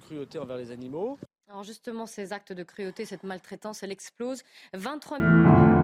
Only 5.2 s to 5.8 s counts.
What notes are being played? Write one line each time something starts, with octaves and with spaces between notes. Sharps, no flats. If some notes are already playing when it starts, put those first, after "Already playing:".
Already playing: E2 E3 A3 E4 F6
F2 D3 A3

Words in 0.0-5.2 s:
cruauté envers les animaux. Alors justement, ces actes de cruauté, cette maltraitance, elle explose. 23